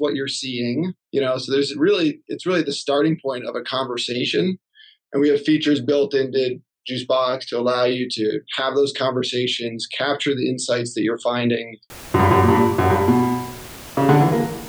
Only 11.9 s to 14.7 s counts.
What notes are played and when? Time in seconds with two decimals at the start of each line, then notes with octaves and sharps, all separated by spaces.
12.14 F#2
12.19 G2
12.31 F#2
12.43 A#2
12.48 G2
12.55 A#2
12.78 F#2
12.90 G2
13.08 B2
13.97 C#3
14.09 D3
14.20 E3
14.32 A#3